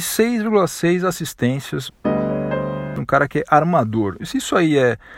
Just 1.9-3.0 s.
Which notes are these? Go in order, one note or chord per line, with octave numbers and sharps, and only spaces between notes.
D2 D3 G3 B3 D#5
C#5
C5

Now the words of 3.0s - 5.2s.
Um cara que é armador. Se isso aí é,